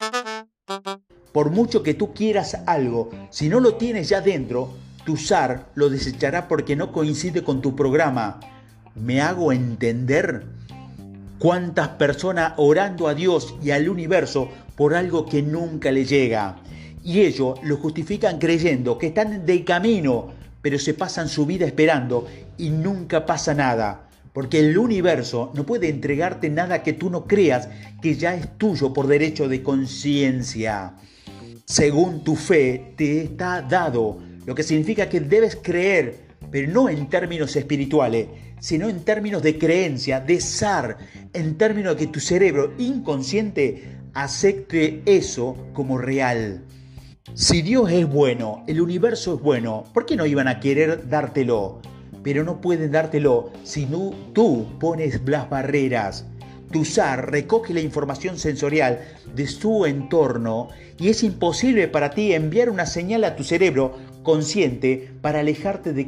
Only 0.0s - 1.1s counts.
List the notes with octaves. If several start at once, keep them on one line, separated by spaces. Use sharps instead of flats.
A3
B3
A3
G3
G3